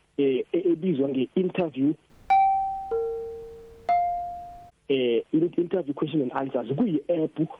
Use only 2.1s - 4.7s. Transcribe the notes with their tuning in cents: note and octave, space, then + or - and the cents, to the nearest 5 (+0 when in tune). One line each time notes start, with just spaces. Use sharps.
G5 -15
A#4 -30
F5 +10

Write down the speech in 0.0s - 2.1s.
eh e- ebizwa nge-interview